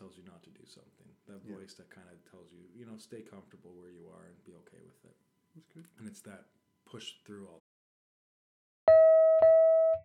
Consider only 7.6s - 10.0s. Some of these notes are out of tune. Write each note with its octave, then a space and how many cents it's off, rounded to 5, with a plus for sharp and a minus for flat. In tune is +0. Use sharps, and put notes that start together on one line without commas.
E5 -45
E5 -30